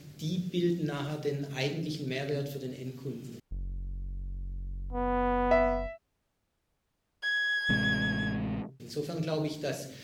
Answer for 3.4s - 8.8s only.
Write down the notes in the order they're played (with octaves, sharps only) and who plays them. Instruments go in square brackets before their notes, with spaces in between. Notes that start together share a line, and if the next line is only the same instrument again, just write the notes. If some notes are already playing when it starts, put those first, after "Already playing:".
[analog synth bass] F#1
[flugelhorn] B3
[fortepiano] E5
[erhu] G#6
[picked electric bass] A1 C3 G#3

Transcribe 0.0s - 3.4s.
die bilden nachher den eigentlichen Mehrwert für den Endkunden.